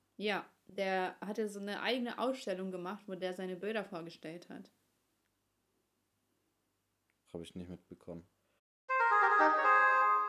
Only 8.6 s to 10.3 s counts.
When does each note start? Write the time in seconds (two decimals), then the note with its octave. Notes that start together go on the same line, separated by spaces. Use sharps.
8.89 C5
9.00 A#4
9.11 G#4
9.22 G4 A#4
9.31 G#4
9.39 D#4 G4
9.58 C#5
9.64 G#4 C5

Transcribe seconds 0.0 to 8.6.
Ja, der hatte so eine eigene Ausstellung gemacht, wo der seine Bilder vorgestellt hat. Habe ich nicht mitbekommen.